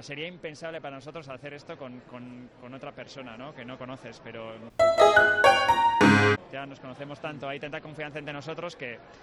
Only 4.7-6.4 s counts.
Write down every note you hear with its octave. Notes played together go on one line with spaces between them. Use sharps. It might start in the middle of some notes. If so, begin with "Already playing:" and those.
E5
G#4 D#5 E5
F#6
C#5 G5
A#5
G#2 C#3